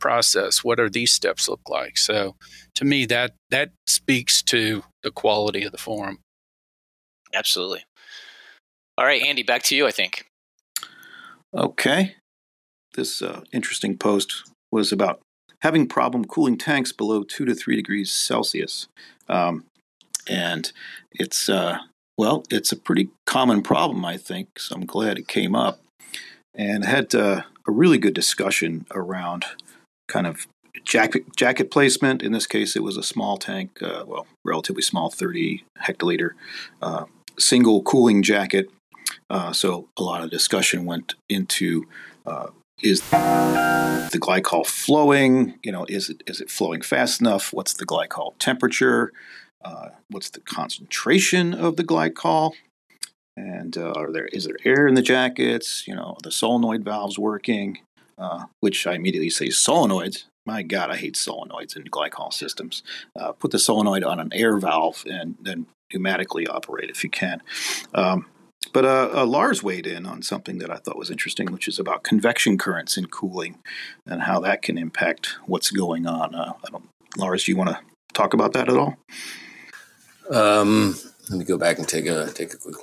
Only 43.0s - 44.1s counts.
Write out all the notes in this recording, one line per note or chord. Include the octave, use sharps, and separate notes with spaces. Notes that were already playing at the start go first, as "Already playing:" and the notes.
D#3 F#3 B3 F5 G5
F5 G5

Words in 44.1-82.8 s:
the glycol flowing? You know, is it is it flowing fast enough? What's the glycol temperature? Uh, what's the concentration of the glycol, and uh, are there is there air in the jackets? You know, the solenoid valves working, uh, which I immediately say solenoids. my God, I hate solenoids in glycol systems. Uh, put the solenoid on an air valve and then pneumatically operate if you can. Um, but uh, uh, Lars weighed in on something that I thought was interesting, which is about convection currents in cooling and how that can impact what's going on. Lars, do you want to talk about that at all? Um, let me go back and take a take a quick